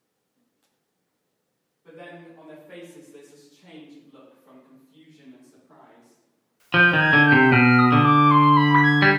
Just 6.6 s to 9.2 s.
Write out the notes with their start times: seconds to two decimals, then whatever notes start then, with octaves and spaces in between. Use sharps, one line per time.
6.74 F3 G6
6.93 D#3
7.01 G#6
7.13 D3
7.26 G6
7.32 C3
7.52 B2 F6
7.79 D#6
7.92 D3
8.05 D6
8.31 C6
8.57 B5
8.75 B6
8.83 G#6
9.02 G3